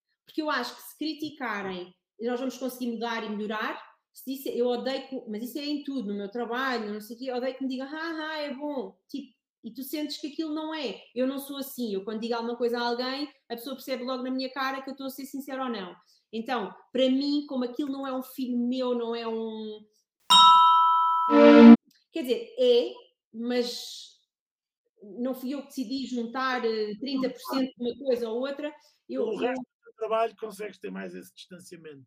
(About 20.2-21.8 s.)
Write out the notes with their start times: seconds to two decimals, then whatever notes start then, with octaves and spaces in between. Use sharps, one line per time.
20.30 B5 E6 G7
21.27 A#3 D4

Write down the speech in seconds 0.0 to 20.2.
Porque eu acho que se criticarem, nós vamos conseguir mudar e melhorar. Se disse, eu odeio, que, mas isso é em tudo, no meu trabalho, não sei o quê, eu odeio que me digam, ah, ah, é bom. Tipo, e tu sentes que aquilo não é. Eu não sou assim. Eu, quando digo alguma coisa a alguém, a pessoa percebe logo na minha cara que eu estou a ser sincera ou não. Então, para mim, como aquilo não é um filho meu, não é um.